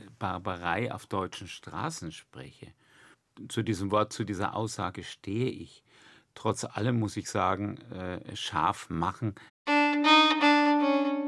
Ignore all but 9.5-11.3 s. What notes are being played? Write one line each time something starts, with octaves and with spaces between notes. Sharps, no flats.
D4
D#4
D4
C#4